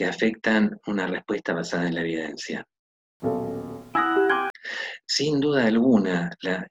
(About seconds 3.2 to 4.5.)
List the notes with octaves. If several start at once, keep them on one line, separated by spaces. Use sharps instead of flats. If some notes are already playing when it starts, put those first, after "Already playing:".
D#1 B1 A4
E4 F#5 G#5 D#6 E6 G#6 A#6
G4
G5 G#5 C6 D6 F6 F#6 G#6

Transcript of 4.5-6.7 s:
Sin duda alguna, la